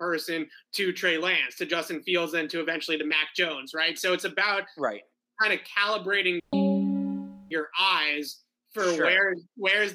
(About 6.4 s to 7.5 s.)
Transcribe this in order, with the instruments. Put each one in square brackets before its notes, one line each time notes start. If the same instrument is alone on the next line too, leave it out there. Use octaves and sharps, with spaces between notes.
[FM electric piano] G3 C#4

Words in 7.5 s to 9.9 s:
your eyes for sure. where where's